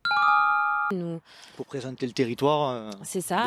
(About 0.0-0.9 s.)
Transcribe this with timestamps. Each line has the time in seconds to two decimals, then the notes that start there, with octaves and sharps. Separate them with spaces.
0.05 F6
0.11 G#5
0.17 D6
0.22 D#6
0.28 G#5